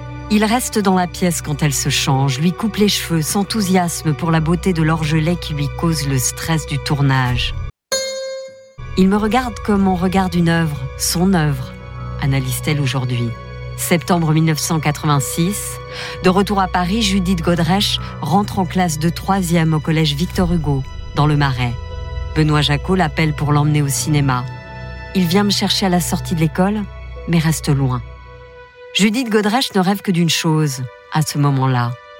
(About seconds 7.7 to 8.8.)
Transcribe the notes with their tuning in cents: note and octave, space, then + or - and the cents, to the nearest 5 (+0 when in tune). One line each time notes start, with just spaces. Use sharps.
C5 +25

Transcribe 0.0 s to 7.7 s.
Il reste dans la pièce quand elle se change, lui coupe les cheveux, s'enthousiasme pour la beauté de l'orgelet qui lui cause le stress du tournage.